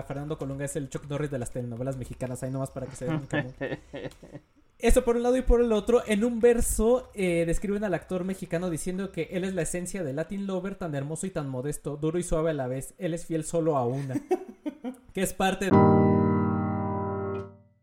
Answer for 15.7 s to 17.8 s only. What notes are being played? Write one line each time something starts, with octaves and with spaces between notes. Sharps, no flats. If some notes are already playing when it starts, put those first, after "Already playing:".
G2 A#2 D#3 B5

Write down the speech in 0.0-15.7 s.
Fernando Colunga es el Chuck Norris de las telenovelas mexicanas, ahí nomás para que se den un Eso por un lado y por el otro, en un verso eh, describen al actor mexicano diciendo que él es la esencia de Latin Lover, tan hermoso y tan modesto, duro y suave a la vez. Él es fiel solo a una. que es parte